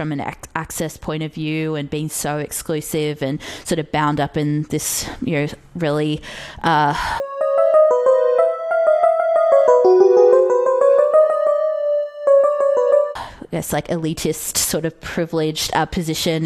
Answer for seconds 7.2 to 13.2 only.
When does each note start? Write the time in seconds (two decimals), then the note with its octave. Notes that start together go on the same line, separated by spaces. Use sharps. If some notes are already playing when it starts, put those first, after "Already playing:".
Already playing: C#5
7.41 D#5
7.58 E5
7.74 D#5
7.91 B4
8.06 C5
8.38 E5
8.71 F5
8.87 D#5
9.03 E5
9.20 F5
9.36 D#5
9.52 C#5
9.68 B4
9.85 F#4
10.00 G4
10.17 G#4
10.33 C5
10.50 B4
10.66 C5
10.81 C#5
10.98 D5
11.14 D#5
11.30 D#5
11.47 D5
12.27 C#5
12.44 D5
12.60 C#5
12.77 B4
12.92 D5